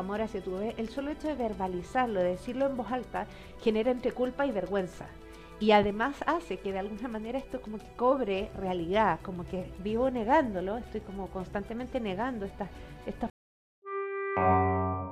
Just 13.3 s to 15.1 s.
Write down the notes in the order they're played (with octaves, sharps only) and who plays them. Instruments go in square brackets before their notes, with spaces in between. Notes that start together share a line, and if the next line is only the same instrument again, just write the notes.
[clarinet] G4
[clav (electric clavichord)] F#2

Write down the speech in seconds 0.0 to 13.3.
amor hacia tu bebé, el solo hecho de verbalizarlo, de decirlo en voz alta, genera entre culpa y vergüenza. Y además hace que de alguna manera esto como que cobre realidad, como que vivo negándolo, estoy como constantemente negando estos